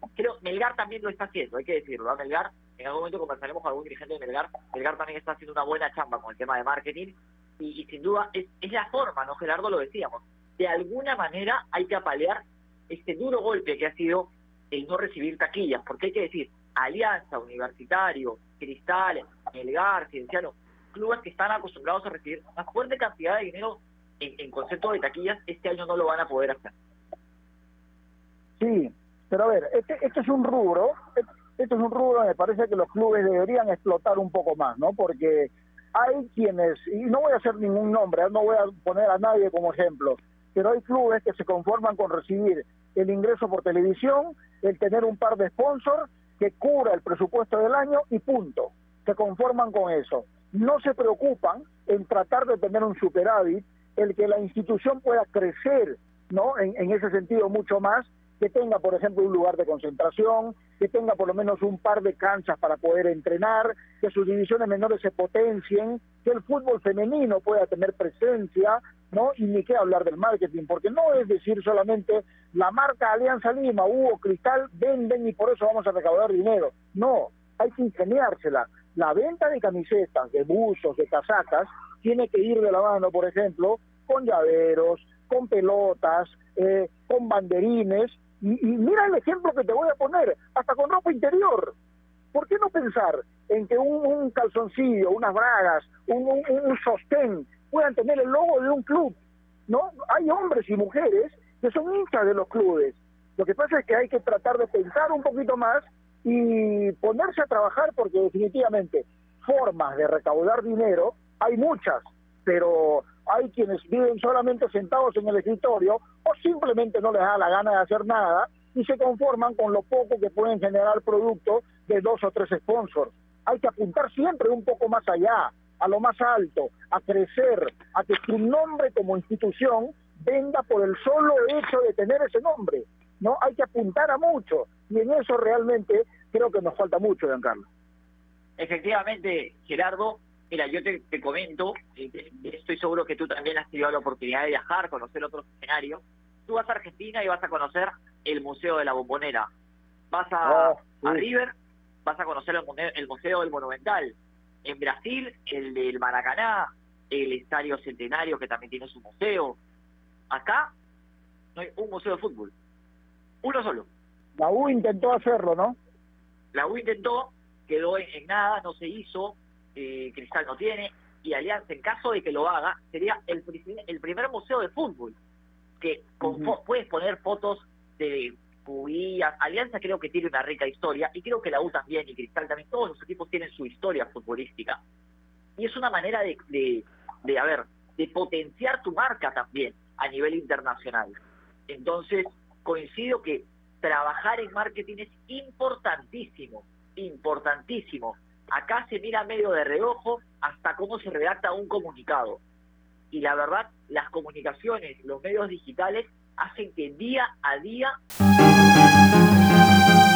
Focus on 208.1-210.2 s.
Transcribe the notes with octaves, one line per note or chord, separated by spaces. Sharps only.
G2 G#5
D#3 G3 D4 G4
G2 G#5
D#3 G3 D4 G4
G2
F3 G#3
G2 G5
F3 G#3
G2
F3 G#3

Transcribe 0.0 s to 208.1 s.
Creo Melgar también lo está haciendo, hay que decirlo. ¿no? Melgar, en algún momento conversaremos con algún dirigente de Melgar. Melgar también está haciendo una buena chamba con el tema de marketing. Y, sin duda es, es la forma, ¿no, Gerardo? Lo decíamos. De alguna manera hay que apalear este duro golpe que ha sido el no recibir taquillas, porque hay que decir, Alianza, Universitario, Cristal, Melgar, Cienciano, clubes que están acostumbrados a recibir una fuerte cantidad de dinero en, en concepto de taquillas, este año no lo van a poder hacer. Sí, pero a ver, este, este es un rubro, este, este es un rubro me parece que los clubes deberían explotar un poco más, ¿no? Porque hay quienes, y no voy a hacer ningún nombre, no voy a poner a nadie como ejemplo, pero hay clubes que se conforman con recibir el ingreso por televisión, el tener un par de sponsors que cura el presupuesto del año y punto. Se conforman con eso. No se preocupan en tratar de tener un superávit, el que la institución pueda crecer, ¿no? En, en ese sentido mucho más que tenga, por ejemplo, un lugar de concentración, que tenga por lo menos un par de canchas para poder entrenar, que sus divisiones menores se potencien, que el fútbol femenino pueda tener presencia, ¿no? Y ni qué hablar del marketing, porque no es decir solamente la marca Alianza Lima, Hugo Cristal, venden y por eso vamos a recaudar dinero. No, hay que ingeniársela. La venta de camisetas, de buzos, de casacas, tiene que ir de la mano, por ejemplo, con llaveros, con pelotas, eh, con banderines, y, mira el ejemplo que te voy a poner, hasta con ropa interior. ¿Por qué no pensar en que un, calzoncillo, unas bragas, un, un, sostén puedan tener el logo de un club? ¿No? Hay hombres y mujeres que son hinchas de los clubes. Lo que pasa es que hay que tratar de pensar un poquito más y ponerse a trabajar porque definitivamente formas de recaudar dinero hay muchas, pero hay quienes viven solamente sentados en el escritorio o simplemente no les da la gana de hacer nada y se conforman con lo poco que pueden generar producto de dos o tres sponsors. Hay que apuntar siempre un poco más allá, a lo más alto, a crecer, a que su nombre como institución venga por el solo hecho de tener ese nombre. No, hay que apuntar a mucho y en eso realmente creo que nos falta mucho, Giancarlo. Efectivamente, Gerardo, Mira, yo te, comento, eh, estoy seguro que tú también has tenido la oportunidad de viajar, conocer otros escenarios. Tú vas a Argentina y vas a conocer el Museo de la Bombonera. Vas a, oh, River, vas a conocer el, Museo del Monumental. En Brasil, el del Maracaná, el Estadio Centenario, que también tiene su museo. Acá no hay un museo de fútbol. Uno solo. La U intentó hacerlo, ¿no? La U intentó, quedó en nada, no se hizo eh, Cristal no tiene, y Alianza, en caso de que lo haga, sería el, el primer museo de fútbol, que puedes poner fotos de cubillas, Alianza creo que tiene una rica historia, y creo que la U también, y Cristal también, todos los equipos tienen su historia futbolística. Y es una manera de, de, de a ver, de potenciar tu marca también a nivel internacional. Entonces, coincido que trabajar en marketing es importantísimo, importantísimo. Acá se mira medio de reojo hasta cómo se redacta un comunicado. Y la verdad, las comunicaciones, los medios digitales hacen que día a día